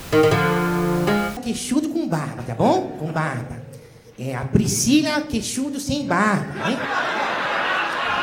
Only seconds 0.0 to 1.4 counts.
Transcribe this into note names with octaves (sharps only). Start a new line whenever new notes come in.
D#3
D#3
D3 F3
F3 G#3